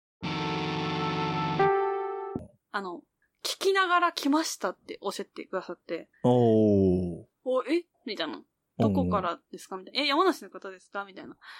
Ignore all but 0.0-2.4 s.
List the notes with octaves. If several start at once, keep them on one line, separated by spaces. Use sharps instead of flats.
F2 D#3 F#4 A4
G4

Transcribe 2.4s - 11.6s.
うん。あの、聞きながら来ましたっておっしゃってくださって、おー。お、え？みたいな。どこからですか？みたいな。え、山梨の方ですか？みたいな。